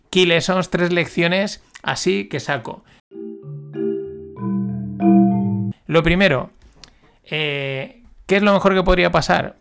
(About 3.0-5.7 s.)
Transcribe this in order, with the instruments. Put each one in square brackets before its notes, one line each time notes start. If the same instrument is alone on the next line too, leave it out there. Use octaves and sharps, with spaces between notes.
[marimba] A3 E4 G4
D3
A3 E4 G4
E2
B2 G3 E4
E2
B2 G3 E4
A2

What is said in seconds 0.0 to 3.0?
key lessons, tres lecciones así que saco.